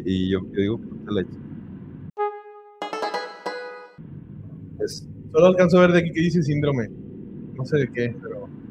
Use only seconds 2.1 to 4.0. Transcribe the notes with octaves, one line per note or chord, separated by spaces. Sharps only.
G#4
G#4
A4
E4 G#4
G#4 B4
G#4 B4